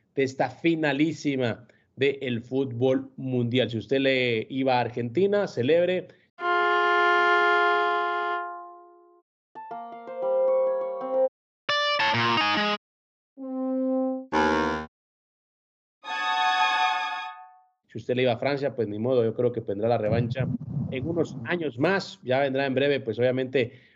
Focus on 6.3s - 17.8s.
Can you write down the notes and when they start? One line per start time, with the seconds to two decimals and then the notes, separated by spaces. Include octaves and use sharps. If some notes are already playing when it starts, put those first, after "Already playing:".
6.41 F4 G#4
9.55 A5
9.71 A#3
9.92 F5
10.07 C5
10.22 G3
10.48 C#6
10.67 C#5
10.81 C#5
11.01 C4
11.14 A#4
11.70 D5
12.00 C#5 A5
12.14 A#2
12.37 D#4 G#5
12.57 G#3
13.39 C4
14.33 D#2 E3 B3 D#4
16.06 F#5 A5 C#6 D#6 G#6